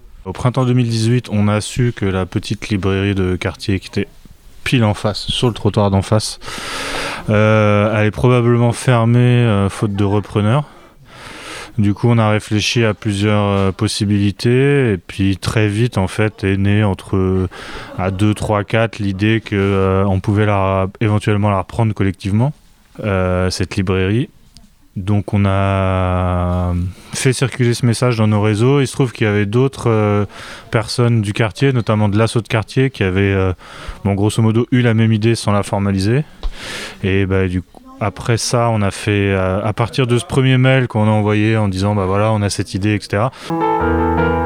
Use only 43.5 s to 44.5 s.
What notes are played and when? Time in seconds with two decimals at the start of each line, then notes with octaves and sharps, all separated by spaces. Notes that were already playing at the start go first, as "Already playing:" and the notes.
Already playing: E3
43.61 A4
43.80 E2 A#4
43.98 A4
44.17 E3 A#4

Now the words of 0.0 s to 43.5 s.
Au printemps 2018, on a su que la petite librairie de quartier qui était pile en face, sur le trottoir d'en face, euh, elle est probablement fermée euh, faute de repreneur. Du coup, on a réfléchi à plusieurs possibilités et puis très vite, en fait, est née entre à 2, 3, 4 l'idée qu'on pouvait la, éventuellement la reprendre collectivement, cette librairie. Donc on a fait circuler ce message dans nos réseaux. Il se trouve qu'il y avait d'autres euh, personnes du quartier, notamment de l'assaut de quartier, qui avaient, euh, bon, grosso modo, eu la même idée sans la formaliser. Et bah, du coup, après ça, on a fait, euh, à partir de ce premier mail qu'on a envoyé en disant, bah voilà, on a cette idée, etc.